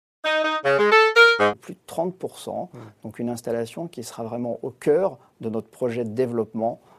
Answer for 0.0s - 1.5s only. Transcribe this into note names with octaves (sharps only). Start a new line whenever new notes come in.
D#4
D#4
C#3
G#3
A4
A#4
G#2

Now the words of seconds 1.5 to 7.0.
plus de 30%. Donc une installation qui sera vraiment au cœur de notre projet de développement